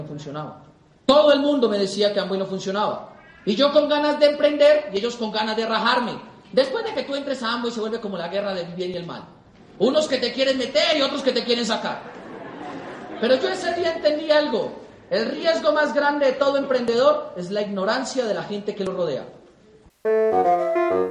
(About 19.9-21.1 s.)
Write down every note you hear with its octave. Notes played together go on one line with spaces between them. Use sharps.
A3
F#2 F#5
F3 F5
E5
F4
F#2